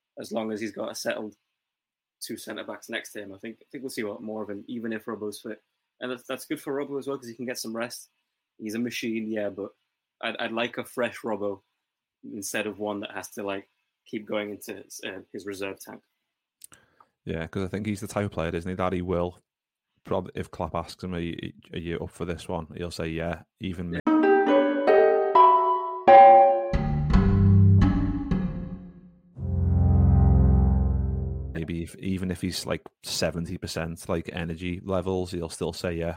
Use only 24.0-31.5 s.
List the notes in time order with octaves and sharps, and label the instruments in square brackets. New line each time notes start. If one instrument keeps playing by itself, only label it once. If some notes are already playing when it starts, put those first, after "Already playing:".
[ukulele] D#4
G4
D4 B4 C#5
G4 A4 D#5 F#5
F#4 E5 B5
F4 C#5 G5
[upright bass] D2
G2 E3
C#4 D4
F3
[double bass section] C2 F2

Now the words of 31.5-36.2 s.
maybe if, even if he's like seventy percent like energy levels, he'll still say yeah